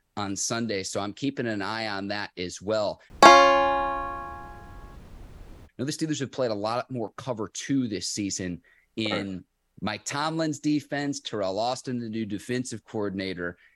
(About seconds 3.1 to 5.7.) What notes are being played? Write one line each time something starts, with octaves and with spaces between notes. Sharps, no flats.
C#4 F4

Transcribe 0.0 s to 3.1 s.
on Sunday. So I'm keeping an eye on that as well.